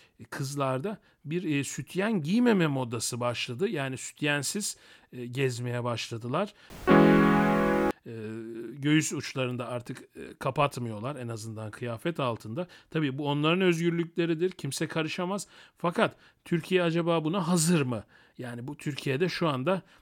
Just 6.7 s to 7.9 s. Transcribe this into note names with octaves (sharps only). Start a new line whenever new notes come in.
E3 G#3 C#4 F#4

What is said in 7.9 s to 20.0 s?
E, göğüs uçlarında artık e, kapatmıyorlar en azından kıyafet altında. Tabii bu onların özgürlükleridir. Kimse karışamaz. Fakat Türkiye acaba buna hazır mı? Yani bu Türkiye'de şu anda